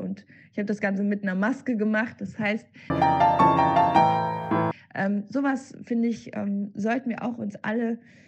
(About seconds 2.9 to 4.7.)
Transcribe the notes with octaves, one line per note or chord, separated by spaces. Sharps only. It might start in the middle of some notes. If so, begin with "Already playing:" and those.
Already playing: F2 C#3 E3 D5
G5 A#5
F5 A5
F2 C#3 E3 A5 C#6
G5 A#5
F5 A5
A2 E3 G5 A#5
A2 E3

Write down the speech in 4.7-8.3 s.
ähm, sowas finde ich ähm, sollten wir auch uns alle